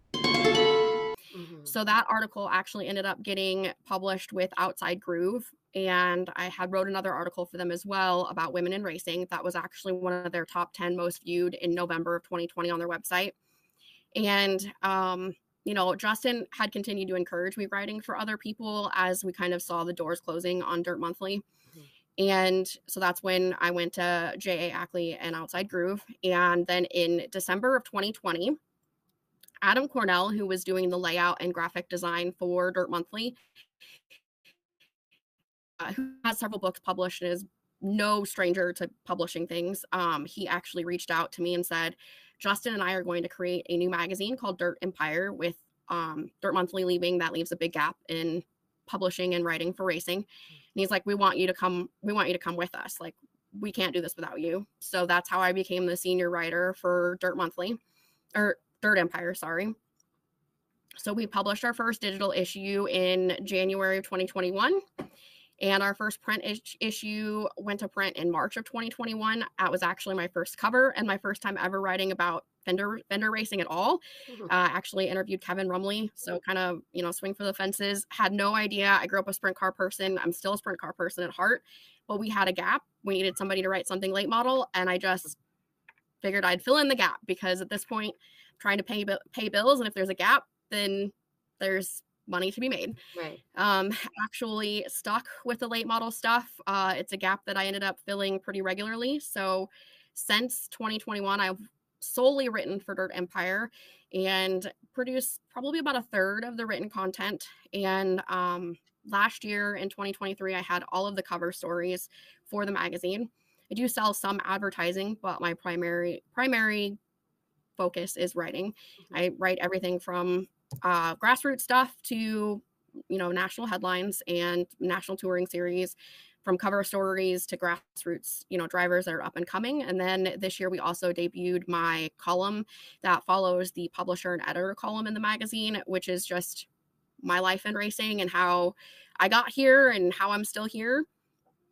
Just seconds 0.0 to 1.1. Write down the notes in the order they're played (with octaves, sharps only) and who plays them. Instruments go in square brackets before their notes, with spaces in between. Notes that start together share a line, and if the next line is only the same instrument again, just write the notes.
[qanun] C6
C#6
F5
A4
B5